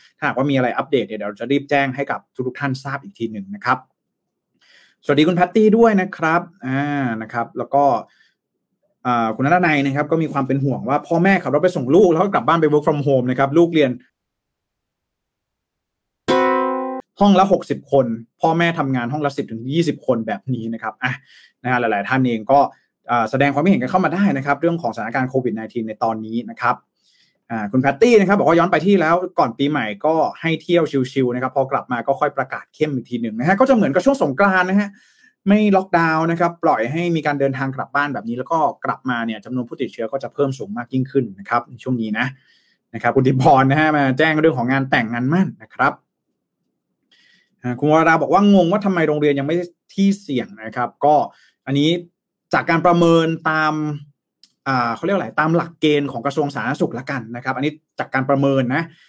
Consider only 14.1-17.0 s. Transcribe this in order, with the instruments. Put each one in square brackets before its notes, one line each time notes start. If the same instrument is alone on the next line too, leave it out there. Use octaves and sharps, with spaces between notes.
[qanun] C4 F#4 B4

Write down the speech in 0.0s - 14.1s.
ถ้าหากว่ามีอะไรอัปเดตเดี๋ยวเราจะรีบแจ้งให้กับทุกท่านทราบอีกทีหนึ่งนะครับสวัสดีคุณแพตตี้ด้วยนะครับอ่านะครับ แล้วก็ คุณนัทนายนะครับ ก็มีความเป็นห่วงว่าพ่อแม่ขับรถไปส่งลูกแล้วก็กลับบ้านไป work from home นะครับลูกเรียน